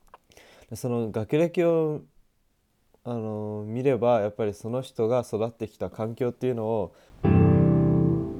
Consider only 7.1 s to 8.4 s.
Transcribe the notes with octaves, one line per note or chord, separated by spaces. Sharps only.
E2 G2 C3 E3 G3 A3